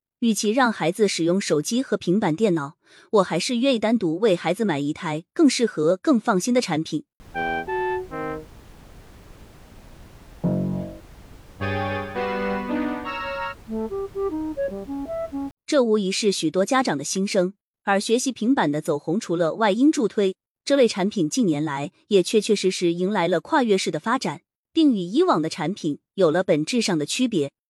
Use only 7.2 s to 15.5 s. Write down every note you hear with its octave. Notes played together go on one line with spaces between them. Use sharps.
E2 G5
F#4 A5
D#3 C4
F#1
G2 G#4 C#5 G5 A6 D#7
G3 B3 F#4 B4 C7 E7
B3 D4 D#4
C#5 A#5 E6 F6 E7
A3
G4
G4
D#4
C#5
G3
C#4
E5
C#4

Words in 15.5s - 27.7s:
这无疑是许多家长的心声。而学习平板的走红，除了外因助推，这类产品近年来也确确实实迎来了跨越式的发展，并与以往的产品有了本质上的区别。